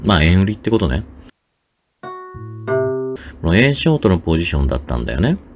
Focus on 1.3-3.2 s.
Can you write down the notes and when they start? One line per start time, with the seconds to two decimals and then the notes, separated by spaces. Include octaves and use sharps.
2.03 F#4
2.34 A2
2.67 C3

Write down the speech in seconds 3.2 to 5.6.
この円ショートのポジションだったんだよね。